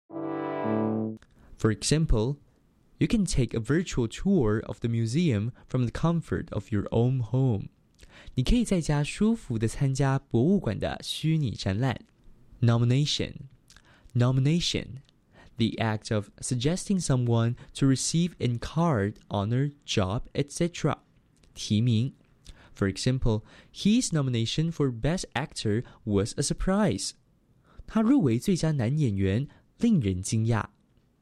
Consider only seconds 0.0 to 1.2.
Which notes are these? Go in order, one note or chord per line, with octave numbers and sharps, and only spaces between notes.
G2 D3 E4
A2